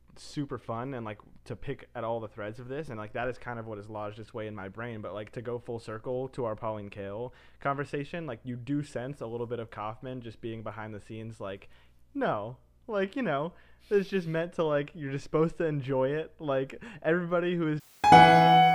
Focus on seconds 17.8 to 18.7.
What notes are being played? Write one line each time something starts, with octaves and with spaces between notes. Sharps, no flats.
G#5
E3 F#5